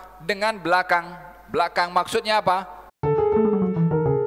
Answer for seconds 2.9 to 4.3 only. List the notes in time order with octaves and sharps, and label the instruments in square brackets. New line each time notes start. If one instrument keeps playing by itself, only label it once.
[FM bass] D3 [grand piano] A4
[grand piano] G#4
[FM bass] A3 [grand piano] A4
[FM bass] G#3
G3
F#3
E3
[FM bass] D#3 [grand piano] A#4
[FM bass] C#3 [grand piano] G#4